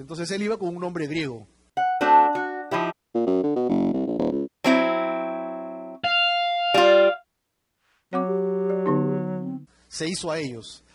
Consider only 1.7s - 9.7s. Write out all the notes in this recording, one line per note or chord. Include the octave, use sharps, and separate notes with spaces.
F#5
A3 C4 D4 F#4
F#4
F3 D#4 E4 G4
A#2
F#2
D3
B2
F#1
C2
A#1
D#1
C#2
F#3 C4 E4
F5
G3 F4
F#3 C4 C#5 F#5 D6
G4
D5
D3 B3 D#4
C4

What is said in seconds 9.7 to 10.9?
Se hizo a ellos.